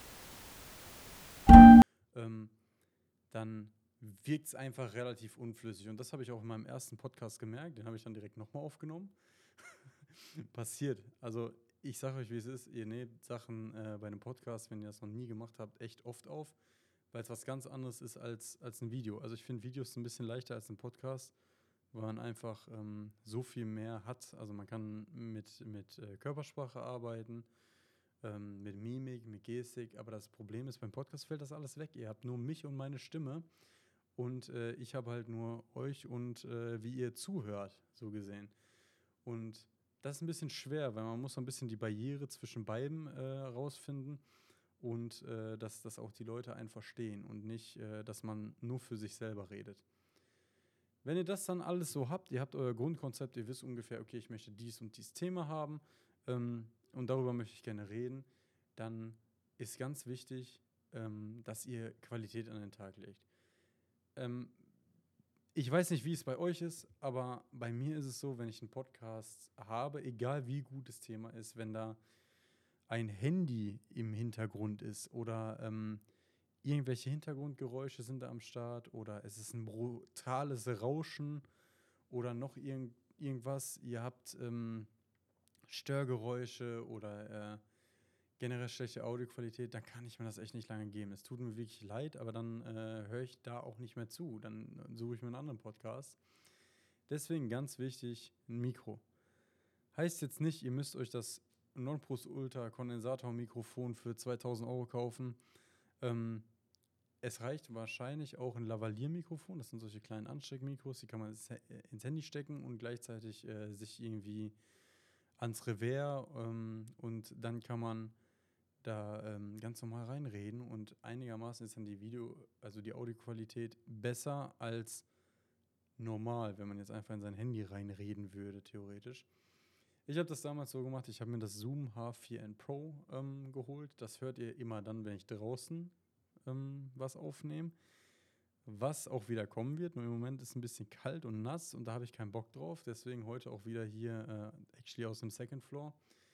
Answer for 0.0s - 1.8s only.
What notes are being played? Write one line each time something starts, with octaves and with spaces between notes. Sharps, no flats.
A#3 D4 G5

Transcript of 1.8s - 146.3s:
Ähm, dann wirkt es einfach relativ unflüssig. Und das habe ich auch in meinem ersten Podcast gemerkt. Den habe ich dann direkt nochmal aufgenommen. Passiert. Also ich sage euch, wie es ist. Ihr nehmt Sachen äh, bei einem Podcast, wenn ihr das noch nie gemacht habt, echt oft auf, weil es was ganz anderes ist als, als ein Video. Also ich finde Videos ein bisschen leichter als ein Podcast, weil man einfach ähm, so viel mehr hat. Also man kann mit, mit äh, Körpersprache arbeiten, ähm, mit Mimik, mit Gestik. Aber das Problem ist, beim Podcast fällt das alles weg. Ihr habt nur mich und meine Stimme. Und äh, ich habe halt nur euch und äh, wie ihr zuhört, so gesehen. Und das ist ein bisschen schwer, weil man muss so ein bisschen die Barriere zwischen beiden äh, rausfinden und äh, dass das auch die Leute einen verstehen und nicht, äh, dass man nur für sich selber redet. Wenn ihr das dann alles so habt, ihr habt euer Grundkonzept, ihr wisst ungefähr, okay, ich möchte dies und dies Thema haben ähm, und darüber möchte ich gerne reden, dann ist ganz wichtig, ähm, dass ihr Qualität an den Tag legt. Ähm, ich weiß nicht, wie es bei euch ist, aber bei mir ist es so, wenn ich einen Podcast habe, egal wie gut das Thema ist, wenn da ein Handy im Hintergrund ist oder ähm, irgendwelche Hintergrundgeräusche sind da am Start oder es ist ein brutales Rauschen oder noch irgend, irgendwas, ihr habt ähm, Störgeräusche oder äh, generell schlechte Audioqualität, dann kann ich mir das echt nicht lange geben. Es tut mir wirklich leid, aber dann äh, höre ich da auch nicht mehr zu. Dann suche ich mir einen anderen Podcast. Deswegen ganz wichtig, ein Mikro. Heißt jetzt nicht, ihr müsst euch das Nonplus Ultra Kondensatormikrofon für 2000 Euro kaufen. Ähm, es reicht wahrscheinlich auch ein Lavalier-Mikrofon. Das sind solche kleinen Ansteckmikros, die kann man ins Handy stecken und gleichzeitig äh, sich irgendwie ans Revers ähm, und dann kann man da ähm, ganz normal reinreden und einigermaßen ist dann die Video, also die Audioqualität besser als normal, wenn man jetzt einfach in sein Handy reinreden würde, theoretisch. Ich habe das damals so gemacht, ich habe mir das Zoom H4n Pro ähm, geholt. Das hört ihr immer dann, wenn ich draußen ähm, was aufnehme. Was auch wieder kommen wird. Nur im Moment ist es ein bisschen kalt und nass und da habe ich keinen Bock drauf. Deswegen heute auch wieder hier, äh, actually aus dem Second Floor.